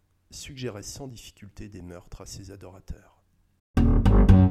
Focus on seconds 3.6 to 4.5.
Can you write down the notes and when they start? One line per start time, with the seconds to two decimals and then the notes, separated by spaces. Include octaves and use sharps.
3.77 D#1 F2
4.05 G1 F3
4.29 F#2